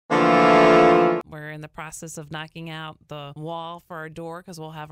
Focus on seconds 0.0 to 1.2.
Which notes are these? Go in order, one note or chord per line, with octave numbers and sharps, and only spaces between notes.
D3 E3 F3 A3 A#3 F4